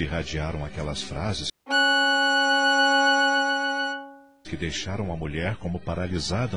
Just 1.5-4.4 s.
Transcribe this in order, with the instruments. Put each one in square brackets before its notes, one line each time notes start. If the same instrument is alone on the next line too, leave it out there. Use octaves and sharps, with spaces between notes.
[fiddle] C#4 F#6